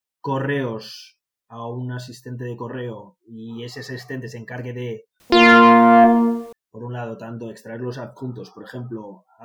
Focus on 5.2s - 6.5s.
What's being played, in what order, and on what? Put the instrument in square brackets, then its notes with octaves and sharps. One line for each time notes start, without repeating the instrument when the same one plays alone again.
[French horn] A#3 [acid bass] F4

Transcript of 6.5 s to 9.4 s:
por un lado, tanto extraer los adjuntos, por ejemplo,